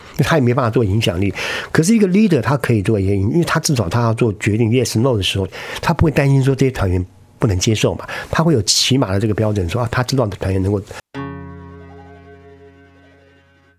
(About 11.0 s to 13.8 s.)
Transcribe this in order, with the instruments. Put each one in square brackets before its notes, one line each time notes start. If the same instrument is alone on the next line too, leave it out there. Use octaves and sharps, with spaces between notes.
[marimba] F2 F3 C#6 [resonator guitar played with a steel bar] C#3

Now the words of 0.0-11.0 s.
他也没办法做影响力。可是一个 leader，他可以做一些，因为他至少他要做决定 yes no 的时候，他不会担心说这些团员。不能接受嘛？他会有起码的这个标准，说啊，他知道团员能够